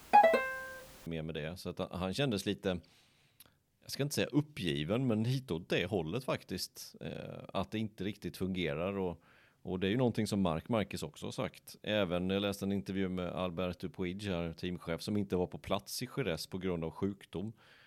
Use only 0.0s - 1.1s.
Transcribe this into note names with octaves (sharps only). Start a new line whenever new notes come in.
G#5
E5
C5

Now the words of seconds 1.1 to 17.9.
mer med det. Så att han kändes lite, jag ska inte säga uppgiven, men lite åt det hållet faktiskt. Eh, att det inte riktigt fungerar och, och det är ju någonting som Mark Marquez också har sagt. Även jag läste en intervju med Alberto Puig här, teamchef, som inte var på plats i Jerez på grund av sjukdom.